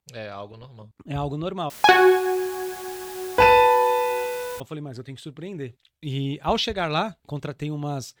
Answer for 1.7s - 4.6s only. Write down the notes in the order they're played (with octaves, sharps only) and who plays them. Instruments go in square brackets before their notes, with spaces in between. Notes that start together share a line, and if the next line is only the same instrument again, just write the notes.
[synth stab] F#4 G#5
[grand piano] B4 A5 D#7